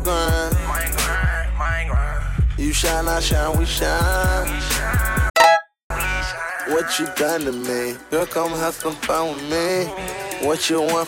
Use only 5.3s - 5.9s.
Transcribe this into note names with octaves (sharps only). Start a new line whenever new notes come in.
E5 G#5 A#5